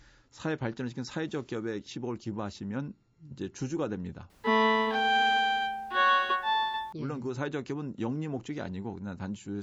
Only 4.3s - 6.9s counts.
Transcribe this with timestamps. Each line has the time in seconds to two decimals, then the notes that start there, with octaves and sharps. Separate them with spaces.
4.45 A3 B5
4.92 G5
5.92 F#4 C#5
6.44 A5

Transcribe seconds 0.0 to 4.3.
사회 발전을 시킨 사회적 기업에 10억을 기부하시면 이제 주주가 됩니다.